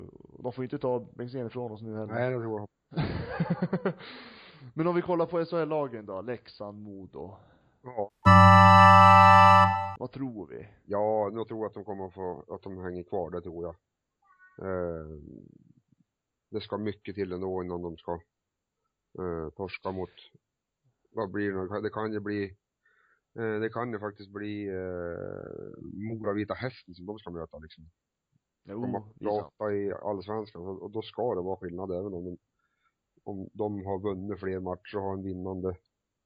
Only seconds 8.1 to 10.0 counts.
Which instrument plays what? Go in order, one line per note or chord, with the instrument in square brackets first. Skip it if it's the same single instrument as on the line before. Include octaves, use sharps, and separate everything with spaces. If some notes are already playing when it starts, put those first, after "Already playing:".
[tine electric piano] G2 F#3 [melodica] D5 B5 E6 [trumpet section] G5 A5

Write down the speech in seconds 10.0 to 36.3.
Vad tror vi? Ja, jag tror att de kommer att få, att de hänger kvar, det tror jag. Eh, det ska mycket till ändå innan de ska eh, torska mot, vad blir det, det kan ju bli, eh, det kan ju faktiskt bli eh, Mora Vita Hästen som de ska möta liksom. Jo, De har prata i allsvenskan och då ska det vara skillnad även om de, om de har vunnit fler matcher och har en vinnande